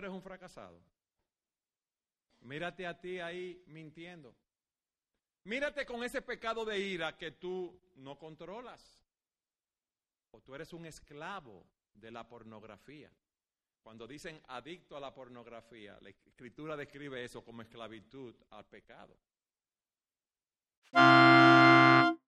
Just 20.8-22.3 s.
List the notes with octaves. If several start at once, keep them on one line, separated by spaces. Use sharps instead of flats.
C3 E4 F5 C6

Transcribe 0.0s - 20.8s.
eres un fracasado? Mírate a ti ahí mintiendo. Mírate con ese pecado de ira que tú no controlas. O tú eres un esclavo de la pornografía. Cuando dicen adicto a la pornografía, la escritura describe eso como esclavitud al pecado.